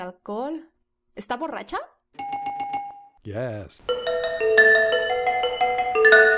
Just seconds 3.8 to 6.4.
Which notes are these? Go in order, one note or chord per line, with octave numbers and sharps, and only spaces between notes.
B4
E5
E5
A4
E5 A6
E5
B4
F#5
F#5
B4
F#5
F#5
A4
A6
E5 F#6